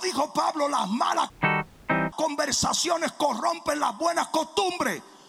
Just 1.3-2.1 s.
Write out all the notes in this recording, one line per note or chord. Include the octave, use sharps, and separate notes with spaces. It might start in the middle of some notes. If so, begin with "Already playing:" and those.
D#3 G3 D#4 F#4 A4
E3 G3 C4 D#4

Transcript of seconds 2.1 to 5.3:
conversaciones corrompen las buenas costumbres?